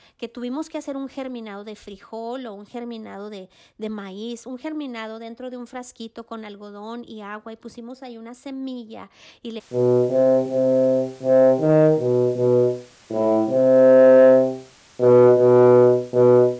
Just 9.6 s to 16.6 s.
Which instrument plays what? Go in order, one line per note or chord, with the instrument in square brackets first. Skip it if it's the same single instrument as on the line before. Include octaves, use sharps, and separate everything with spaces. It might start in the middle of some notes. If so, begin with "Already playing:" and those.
[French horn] B2
C3
C3
C3
D#3
B2
B2
A2
C3
B2
B2
B2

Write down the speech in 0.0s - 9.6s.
que tuvimos que hacer un germinado de frijol o un germinado de, maíz, un germinado dentro de un frasquito con algodón y agua y pusimos ahí una semilla y le